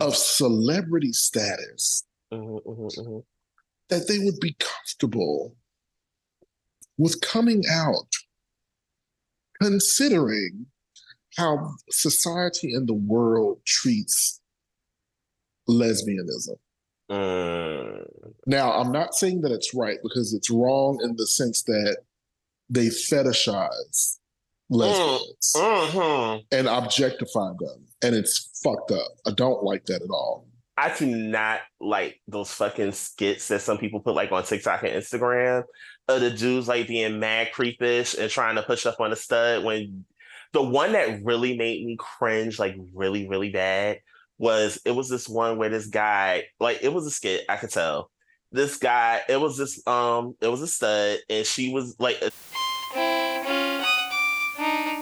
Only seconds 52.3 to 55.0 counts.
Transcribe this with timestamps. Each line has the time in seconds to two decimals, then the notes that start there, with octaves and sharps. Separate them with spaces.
52.53 C6
52.93 C4 E4
53.44 C#4 F4
53.81 F#5 D#6
54.11 D6
54.56 D4 D#4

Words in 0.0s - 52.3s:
of celebrity status, mm-hmm, mm-hmm, mm-hmm that they would be comfortable with coming out, considering how society and the world treats lesbianism. Mm. Now, I'm not saying that it's right because it's wrong in the sense that they fetishize lesbians mm. and objectify them, and it's fucked up. I don't like that at all. I do not like those fucking skits that some people put like on TikTok and Instagram of the dudes like being mad creepish and trying to push up on a stud when the one that really made me cringe like really, really bad was it was this one where this guy, like it was a skit, I could tell. This guy, it was this um, it was a stud, and she was like a